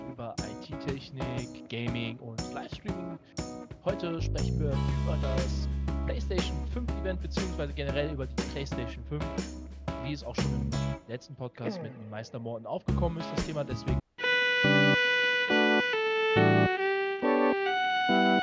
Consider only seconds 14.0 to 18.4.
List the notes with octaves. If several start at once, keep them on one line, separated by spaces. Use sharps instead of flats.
B4
C#3 G3 D4
A3 D4 F#4 B4
A4
A2 E3 G3 D4 F#4
G4
B3 D4 G4 A4 C#5
F#5
G3 B3 E4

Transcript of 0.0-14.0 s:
über IT-Technik, Gaming und Livestreaming. Heute sprechen wir über das PlayStation 5 Event, beziehungsweise generell über die PlayStation 5, wie es auch schon im letzten Podcast mit Meister Morten aufgekommen ist, das Thema. Deswegen